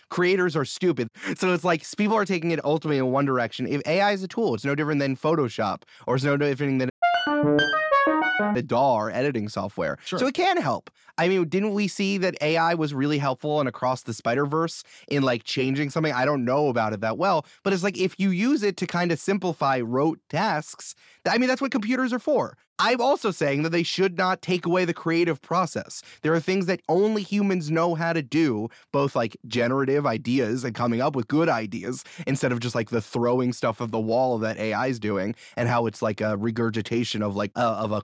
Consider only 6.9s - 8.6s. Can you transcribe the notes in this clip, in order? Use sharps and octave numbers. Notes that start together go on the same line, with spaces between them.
F5
F#6
D4
D3
G6
D#5
C#5
D#4
F#5
G#3